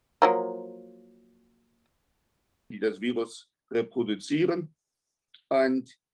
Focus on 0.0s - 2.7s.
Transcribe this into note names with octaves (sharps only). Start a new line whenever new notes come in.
F3 F#3 A#3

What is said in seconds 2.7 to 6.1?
die das Virus reproduzieren. Und